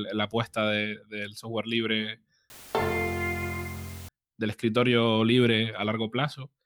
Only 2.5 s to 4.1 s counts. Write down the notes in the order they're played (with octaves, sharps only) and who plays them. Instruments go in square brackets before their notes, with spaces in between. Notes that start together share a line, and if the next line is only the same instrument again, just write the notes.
[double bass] F1 [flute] F4 [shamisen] A4